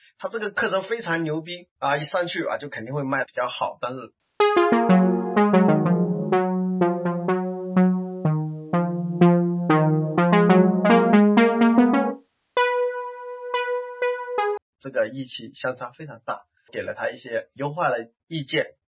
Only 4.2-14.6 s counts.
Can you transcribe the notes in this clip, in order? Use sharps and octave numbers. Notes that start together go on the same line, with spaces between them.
G#4
F4
A#3
F#3
G#3
F#3
D#3
F3
F#3
F3
F3
F#3
F#3
D#3
F3
F3
D#3
F3
G#3
F#3
G#3
A#3
G#3
A#3
A#3
B3
C#4
B4
B4
B4
G#4